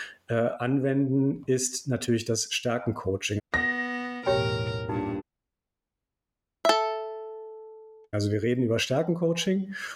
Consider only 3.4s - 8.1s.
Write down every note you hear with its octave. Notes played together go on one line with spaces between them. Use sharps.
B3 A#6
B1 E2 A2 G4 A#4 C#5 G5
G2 A#2 D#4
A4 E5